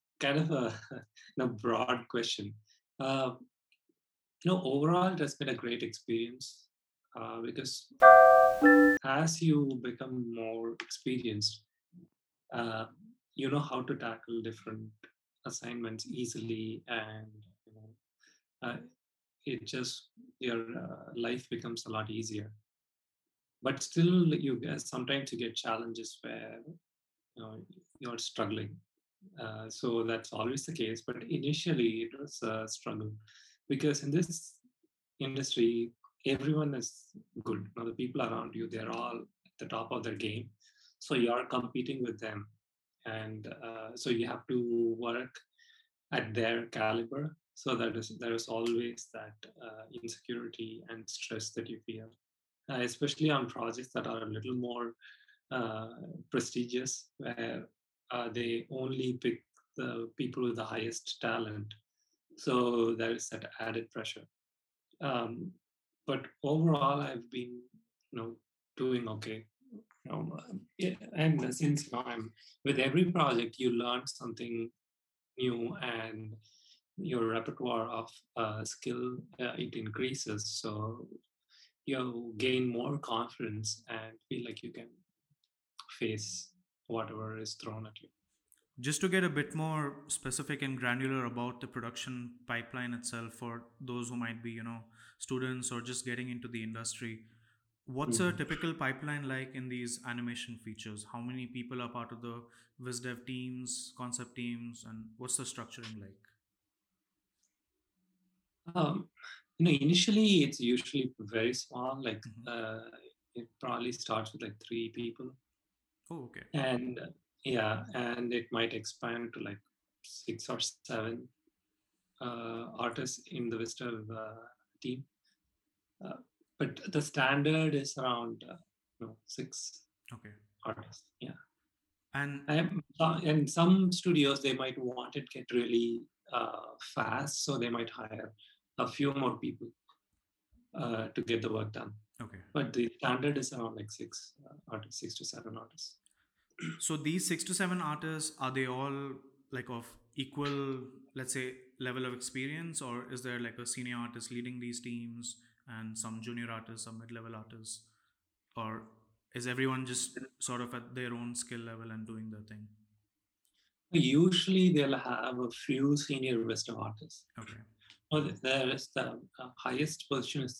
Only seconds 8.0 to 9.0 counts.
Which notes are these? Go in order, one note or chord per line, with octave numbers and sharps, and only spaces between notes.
C5 E5 F#5 D6 G6
D4 B4 A6